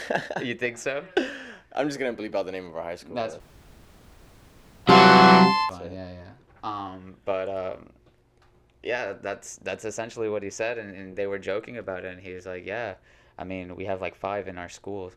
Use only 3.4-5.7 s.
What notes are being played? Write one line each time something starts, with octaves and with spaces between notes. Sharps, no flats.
C3 E3 F#3 G3 F4 F#5 A5 C6